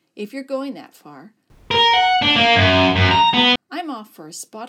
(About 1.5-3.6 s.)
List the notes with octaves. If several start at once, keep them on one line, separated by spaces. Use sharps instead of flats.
A#4
F#5
D4
A#3
F#2
F#2
A#5
B3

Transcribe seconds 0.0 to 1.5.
if you're going that far.